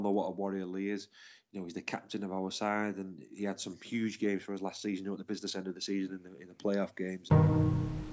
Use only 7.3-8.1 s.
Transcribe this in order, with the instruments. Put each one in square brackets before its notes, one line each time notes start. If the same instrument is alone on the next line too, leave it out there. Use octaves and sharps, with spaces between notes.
[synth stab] G2 B2 D#3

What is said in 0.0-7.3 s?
know what a warrior Lee is. You know, he's the captain of our side, and he had some huge games for us last season. You know, at the business end of the season in the in the playoff games